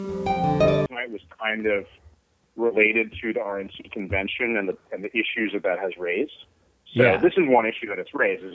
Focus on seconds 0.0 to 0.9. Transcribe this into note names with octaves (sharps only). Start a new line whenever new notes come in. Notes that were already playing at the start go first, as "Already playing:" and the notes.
Already playing: G3
F2
F2 G5
D3
G3 D#5
D5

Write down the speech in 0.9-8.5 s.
tonight was kind of related to the RNC convention and the and the issues that that has raised. So Yeah. this is one issue that it's raised is,